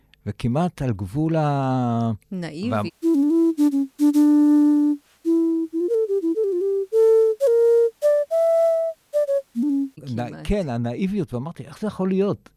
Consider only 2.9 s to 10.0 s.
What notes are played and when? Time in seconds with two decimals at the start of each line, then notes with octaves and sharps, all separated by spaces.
3.03 E4
3.15 C#4
3.23 D4
3.30 E4
3.58 D4
3.72 C#4
4.00 D4
4.14 D4
5.25 E4
5.73 E4
5.80 F4
5.89 A#4
5.94 A4
6.08 G4
6.22 E4
6.36 A4
6.44 G4
6.52 F4
6.61 G4
6.92 A4
7.41 C#5
7.47 A#4
8.03 D5
8.31 E5
9.14 D5
9.28 C#5
9.55 A#3
9.63 D4
9.70 C#4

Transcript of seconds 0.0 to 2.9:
וכמעט על גבול ה... נאיבי וה...